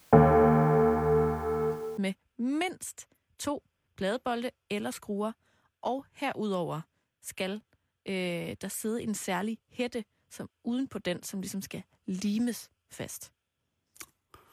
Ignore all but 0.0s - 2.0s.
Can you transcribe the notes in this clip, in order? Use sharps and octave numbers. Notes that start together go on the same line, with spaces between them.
D#2 A4